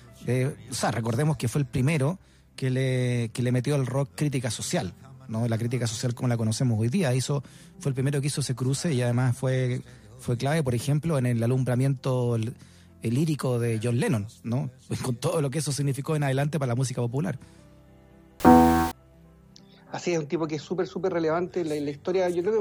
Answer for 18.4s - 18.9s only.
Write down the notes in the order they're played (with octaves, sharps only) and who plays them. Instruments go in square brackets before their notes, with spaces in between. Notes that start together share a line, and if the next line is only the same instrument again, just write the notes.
[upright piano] E2